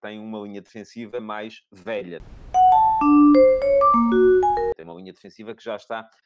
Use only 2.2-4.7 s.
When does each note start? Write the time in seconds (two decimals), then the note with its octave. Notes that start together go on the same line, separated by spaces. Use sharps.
2.54 F#5
2.72 A5
3.01 D4
3.35 C5
3.62 C#5
3.81 D6
3.94 A#3
4.12 F#4
4.43 G#5
4.57 A#4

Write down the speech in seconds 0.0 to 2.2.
Tem uma linha defensiva mais velha.